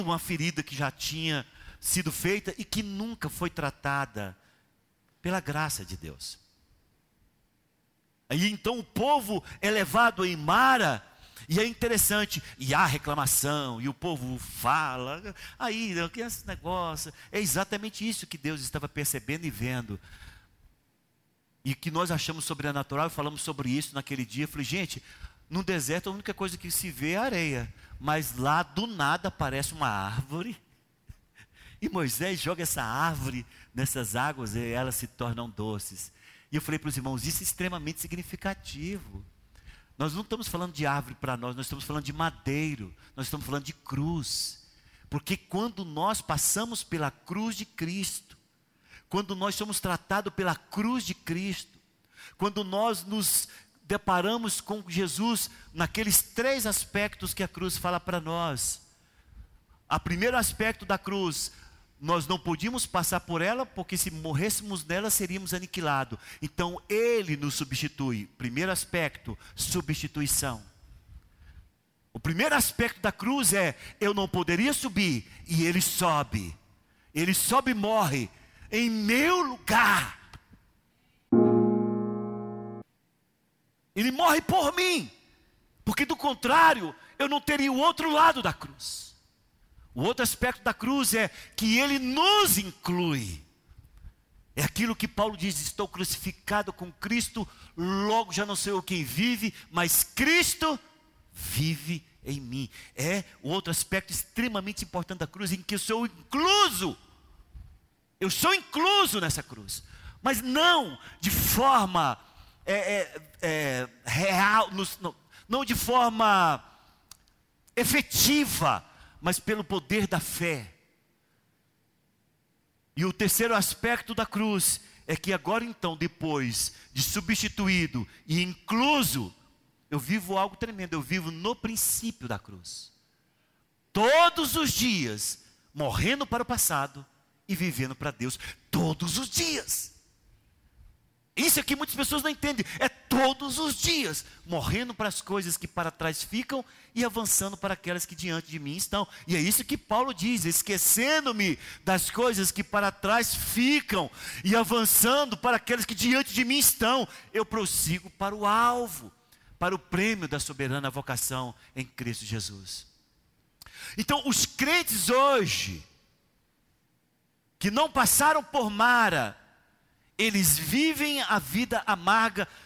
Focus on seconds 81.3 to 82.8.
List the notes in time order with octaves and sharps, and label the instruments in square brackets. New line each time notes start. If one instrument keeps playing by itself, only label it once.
[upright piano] A#2 G#3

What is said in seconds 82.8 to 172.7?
Ele morre por mim, porque do contrário, eu não teria o outro lado da cruz. O outro aspecto da cruz é que ele nos inclui. É aquilo que Paulo diz: estou crucificado com Cristo, logo já não sou eu quem vive, mas Cristo vive em mim. É o outro aspecto extremamente importante da cruz, em que eu sou incluso. Eu sou incluso nessa cruz, mas não de forma é, é, é, real, não, não de forma efetiva, mas pelo poder da fé. E o terceiro aspecto da cruz é que agora então, depois de substituído e incluso, eu vivo algo tremendo, eu vivo no princípio da cruz. Todos os dias, morrendo para o passado e vivendo para Deus, todos os dias. Isso é que muitas pessoas não entendem. É todos os dias, morrendo para as coisas que para trás ficam e avançando para aquelas que diante de mim estão. E é isso que Paulo diz: esquecendo-me das coisas que para trás ficam e avançando para aquelas que diante de mim estão, eu prossigo para o alvo, para o prêmio da soberana vocação em Cristo Jesus. Então, os crentes hoje, que não passaram por Mara, eles vivem a vida amarga